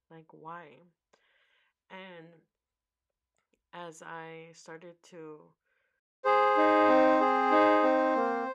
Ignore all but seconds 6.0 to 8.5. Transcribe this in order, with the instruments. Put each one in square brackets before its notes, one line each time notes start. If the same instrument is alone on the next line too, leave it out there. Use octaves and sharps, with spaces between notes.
[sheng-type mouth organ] G#4 C5
D#4
C4
G#4
D#4
C4
A#3